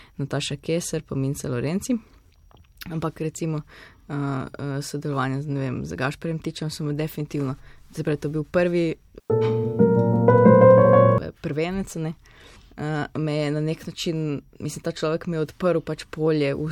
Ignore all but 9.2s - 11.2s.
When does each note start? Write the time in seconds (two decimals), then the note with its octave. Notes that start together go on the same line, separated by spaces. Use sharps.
9.30 A#2 A4
9.47 A#3
9.63 A#2
9.79 F#3 A#4
9.95 A#2
10.13 A#3
10.28 A#2 B4
10.45 F#3 C5
10.61 A#2 C5
10.77 A#3 C#5
10.85 C5
10.93 A#2 C#5